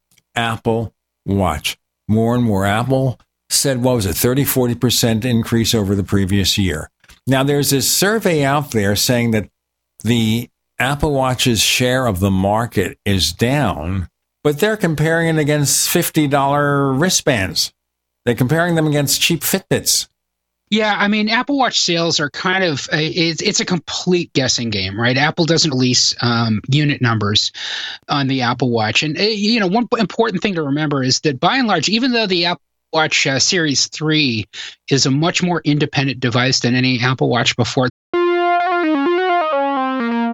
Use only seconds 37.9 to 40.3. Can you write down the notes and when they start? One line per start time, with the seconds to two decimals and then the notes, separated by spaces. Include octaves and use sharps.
38.14 F4
38.60 F4
38.66 F#4
38.72 F4
38.83 D#4
38.95 C#4
39.06 F4
39.18 F#4
39.29 F4
39.41 D#4
39.53 C#4
39.77 C4
40.00 A#3
40.11 A#3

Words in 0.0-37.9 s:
Apple Watch. More and more Apple said, what was it, 30, 40% increase over the previous year. Now, there's this survey out there saying that the Apple Watch's share of the market is down, but they're comparing it against $50 wristbands. They're comparing them against cheap Fitbits. Yeah, I mean, Apple Watch sales are kind of a, it's, it's a complete guessing game, right? Apple doesn't release um, unit numbers on the Apple Watch, and uh, you know, one important thing to remember is that by and large, even though the Apple Watch uh, Series 3 is a much more independent device than any Apple Watch before.